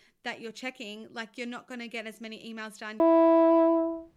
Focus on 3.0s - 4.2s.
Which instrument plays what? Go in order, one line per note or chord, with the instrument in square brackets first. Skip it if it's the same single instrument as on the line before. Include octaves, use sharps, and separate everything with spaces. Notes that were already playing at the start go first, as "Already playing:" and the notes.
Already playing: [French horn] E4